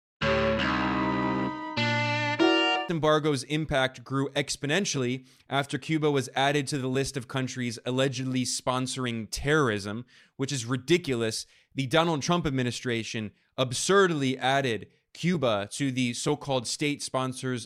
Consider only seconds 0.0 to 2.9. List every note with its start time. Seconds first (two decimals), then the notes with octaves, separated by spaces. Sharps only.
0.22 D2 A2 G4 C#5
0.59 C2 D#4 B5
1.77 A#2 D4
2.40 E4 F#4 A#4 D5 F#5